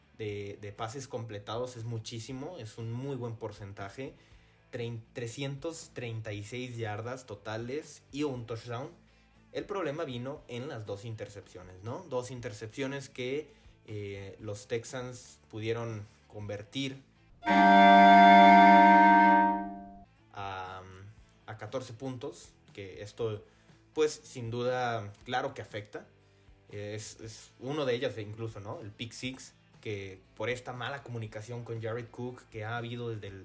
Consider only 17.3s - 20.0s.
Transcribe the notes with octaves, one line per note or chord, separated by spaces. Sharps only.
G3 D4 D#4 F5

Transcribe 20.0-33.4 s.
a, a 14 puntos, que esto pues sin duda claro que afecta es, uno de ellas incluso, ¿no? El Pick Six, que por esta mala comunicación con Jared Cook que ha habido desde,